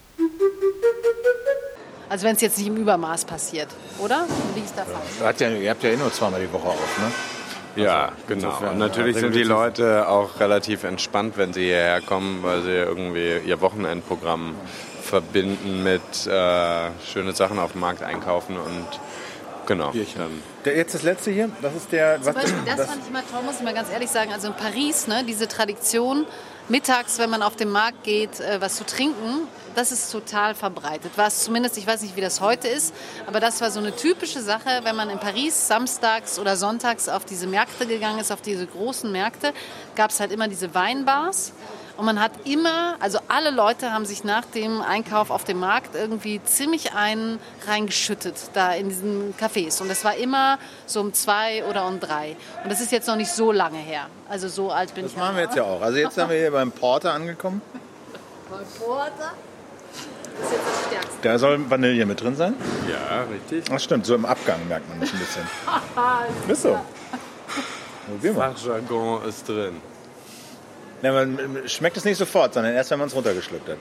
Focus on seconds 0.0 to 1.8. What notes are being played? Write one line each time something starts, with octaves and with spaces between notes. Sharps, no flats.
E4
G4
G4
A#4
A#4
B4
C#5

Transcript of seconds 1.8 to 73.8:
Also wenn es jetzt nicht im Übermaß passiert, oder? Da falsch? du hast ja, ihr habt ja eh nur zweimal die Woche auf, ne? Ja, genau. insofern, Und natürlich ja, sind die regelt sich. Leute auch relativ entspannt, wenn sie hierher kommen, weil sie irgendwie ihr Wochenendprogramm verbinden mit äh, schöne Sachen auf dem Markt einkaufen und genau. Dann, Der, jetzt das letzte hier, das ist der. Zum Beispiel, das, das, fand ich immer toll, muss ich mal ganz ehrlich sagen. Also in Paris, ne, diese Tradition, mittags, wenn man auf den Markt geht, äh, was zu trinken, das ist total verbreitet. War es zumindest, ich weiß nicht, wie das heute ist, aber das war so eine typische Sache, wenn man in Paris samstags oder sonntags auf diese Märkte gegangen ist, auf diese großen Märkte, gab es halt immer diese Weinbars. Und man hat immer, also alle Leute haben sich nach dem Einkauf auf dem Markt irgendwie ziemlich einen reingeschüttet da in diesen Cafés. Und das war immer so um zwei oder um drei. Und das ist jetzt noch nicht so lange her. Also so alt bin das ich. machen wir jetzt ja auch. Also jetzt sind wir hier beim Porter angekommen. Porter. Das ist jetzt das Stärkste. Da soll Vanille mit drin sein. ja, richtig. Das stimmt, so im Abgang merkt man das ein bisschen. Ist so. Probier mal. Fachjargon ist drin. Ja, man schmeckt es nicht sofort, sondern erst, wenn man es runtergeschluckt hat.